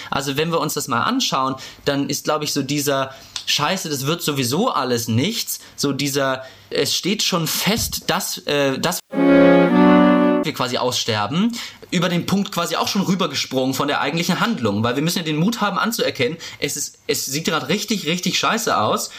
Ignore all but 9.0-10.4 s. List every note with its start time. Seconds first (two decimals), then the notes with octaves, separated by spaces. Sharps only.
9.15 F3 G#3 C#4
9.71 F#3 B3 D4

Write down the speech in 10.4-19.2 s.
wir quasi aussterben, über den Punkt quasi auch schon rübergesprungen von der eigentlichen Handlung, weil wir müssen ja den Mut haben anzuerkennen, es ist, es sieht gerade richtig, richtig scheiße aus.